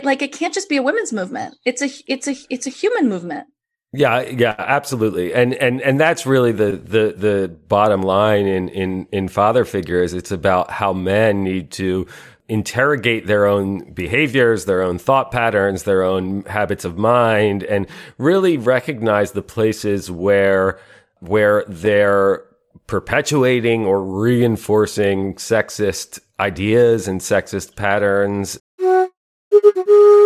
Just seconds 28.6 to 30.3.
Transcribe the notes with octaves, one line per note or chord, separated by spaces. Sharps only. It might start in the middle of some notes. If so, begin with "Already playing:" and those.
F#4
G#4
G#4
F#4
G#4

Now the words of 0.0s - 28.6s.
Like it can't just be a women's movement. It's a it's a it's a human movement. Yeah, yeah, absolutely. And and and that's really the the the bottom line in in in father figures. It's about how men need to interrogate their own behaviors, their own thought patterns, their own habits of mind and really recognize the places where where they're perpetuating or reinforcing sexist ideas and sexist patterns.